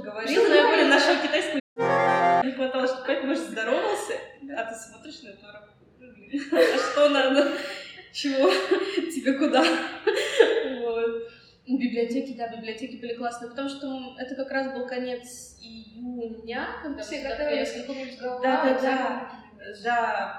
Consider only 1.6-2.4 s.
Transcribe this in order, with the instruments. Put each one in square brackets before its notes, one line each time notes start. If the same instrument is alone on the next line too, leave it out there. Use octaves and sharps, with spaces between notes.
[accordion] C3 F3 C4 A#4
C#5
F5
G5
F5